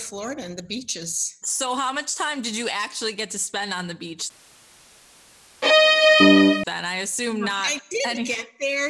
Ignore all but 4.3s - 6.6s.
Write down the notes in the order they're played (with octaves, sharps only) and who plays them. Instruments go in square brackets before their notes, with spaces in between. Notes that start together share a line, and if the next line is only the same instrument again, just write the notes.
[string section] D#5
[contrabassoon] G2